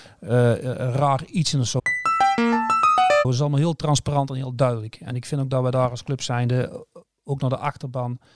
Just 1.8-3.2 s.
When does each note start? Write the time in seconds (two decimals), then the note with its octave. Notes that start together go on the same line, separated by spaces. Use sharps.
1.86 B6
2.06 E6
2.21 G5
2.38 A#3
2.53 A5
2.70 E6
2.83 D#6
2.98 F#5
3.10 D5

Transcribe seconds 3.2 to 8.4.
Het is allemaal heel transparant en heel duidelijk. En ik vind ook dat we daar als club zijnde ook naar de achterban...